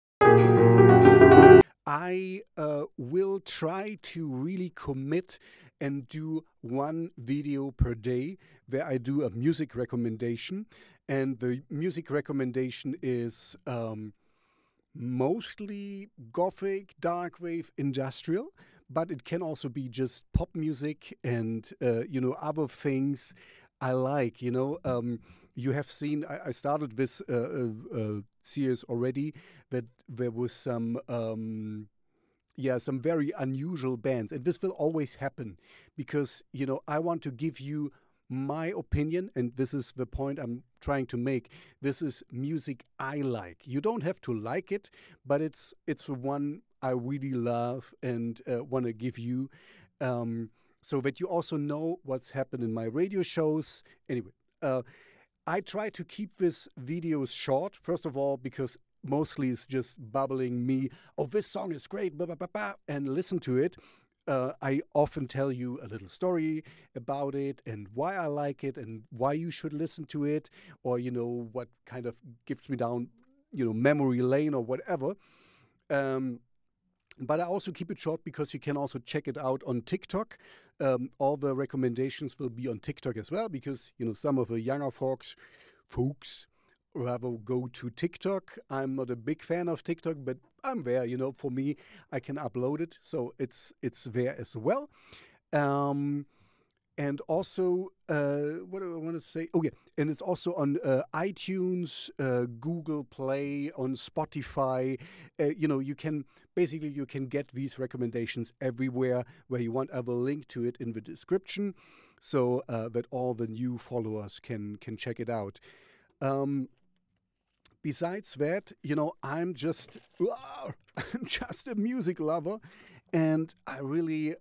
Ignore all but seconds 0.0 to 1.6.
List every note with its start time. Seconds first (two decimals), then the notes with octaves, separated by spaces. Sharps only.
0.21 G#4
0.25 A#2 G4
0.42 F#3
0.57 A#2
0.74 F#3 G4
0.89 F#2 F#4
1.05 D3 F#3 G4
1.21 F#2 G4
1.31 F#4
1.37 D3 F#3
1.43 G4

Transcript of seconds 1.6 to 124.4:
I uh, will try to really commit and do one video per day where I do a music recommendation. And the music recommendation is um, mostly gothic, dark wave, industrial, but it can also be just pop music and, uh, you know, other things I like. You know, um, you have seen. I, I started this uh, uh, uh, series already. That there was some. Um, yeah, some very unusual bands, and this will always happen because you know I want to give you my opinion, and this is the point I'm trying to make. This is music I like. You don't have to like it, but it's it's the one I really love and uh, want to give you. Um, so that you also know what's happened in my radio shows. Anyway, uh, I try to keep this videos short. First of all, because mostly it's just bubbling me. Oh, this song is great, blah, blah, blah, blah, and listen to it. Uh, I often tell you a little story about it and why I like it and why you should listen to it, or you know what kind of gives me down, you know, memory lane or whatever. Um, but I also keep it short because you can also check it out on TikTok. Um, all the recommendations will be on TikTok as well because you know some of the younger folks, folks, rather go to TikTok. I'm not a big fan of TikTok, but I'm there. You know, for me, I can upload it, so it's it's there as well. Um, and also uh, what do I want to say? Oh yeah, and it's also on uh, iTunes, uh, Google Play, on Spotify. Uh, you know, you can basically you can get these recommendations everywhere where you want. I will link to it in the description, so uh, that all the new followers can can check it out. Um, besides that, you know, I'm just I'm just a music lover, and I really.